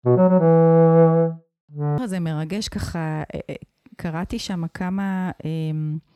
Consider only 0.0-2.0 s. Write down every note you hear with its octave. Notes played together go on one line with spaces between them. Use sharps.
B2
F#3
F#3
E3
D3